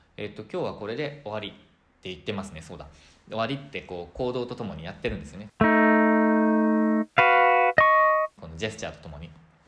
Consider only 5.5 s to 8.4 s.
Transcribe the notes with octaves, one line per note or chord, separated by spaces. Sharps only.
A3 D#4
F#4 B4 F5
D#5 C#6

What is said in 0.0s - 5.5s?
えっ、と、今日はこれで終わりって言ってますね、そうだ。終わりってこう、行動とともにやってるんですよね。